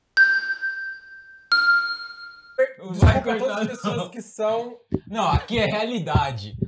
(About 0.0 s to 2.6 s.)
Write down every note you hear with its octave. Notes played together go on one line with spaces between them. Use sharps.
G6
F6